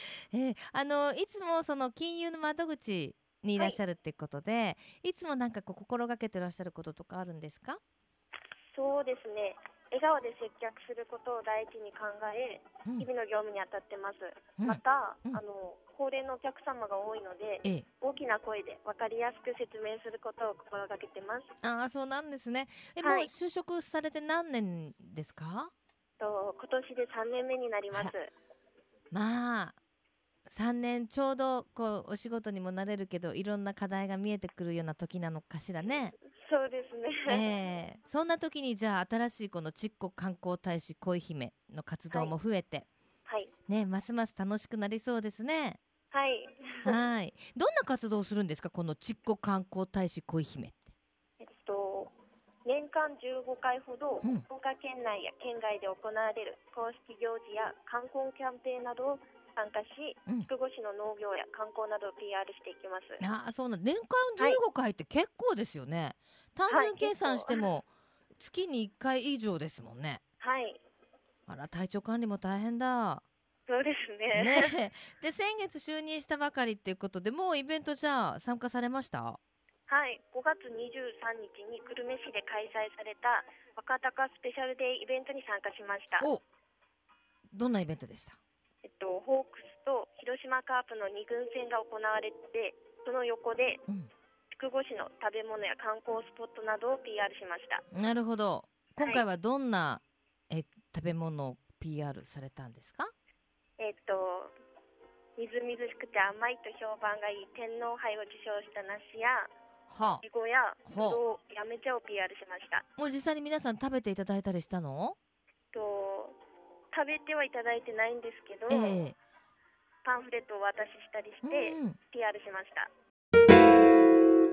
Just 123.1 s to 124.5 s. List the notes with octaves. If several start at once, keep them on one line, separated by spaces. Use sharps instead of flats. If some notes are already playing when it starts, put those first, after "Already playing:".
A#4
E4 F#4 A4 B4 C5 F5